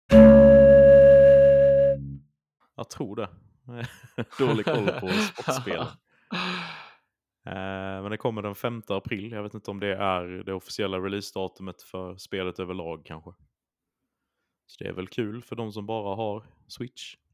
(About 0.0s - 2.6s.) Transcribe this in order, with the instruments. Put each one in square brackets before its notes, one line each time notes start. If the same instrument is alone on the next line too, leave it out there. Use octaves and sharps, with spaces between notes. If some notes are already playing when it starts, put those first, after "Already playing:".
[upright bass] C#2 A3 [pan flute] C#5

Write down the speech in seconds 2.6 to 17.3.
Jag tror det. Dålig koll på sportspel. Eh, men det kommer den 5 april. Jag vet inte om det är det officiella releasedatumet för spelet överlag kanske. Så det är väl kul för de som bara har Switch.